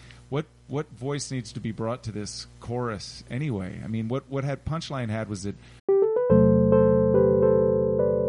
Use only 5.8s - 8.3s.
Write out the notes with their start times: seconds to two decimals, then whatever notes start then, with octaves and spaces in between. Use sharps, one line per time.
5.89 G4
6.02 A4
6.16 B4
6.30 E2 C3 F#3 A3 A4 C5
6.72 A4 C5
7.14 G4 B4
7.42 A4 C5
7.99 B4 D5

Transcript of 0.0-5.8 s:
what what voice needs to be brought to this chorus anyway? I mean, what what had Punchline had was that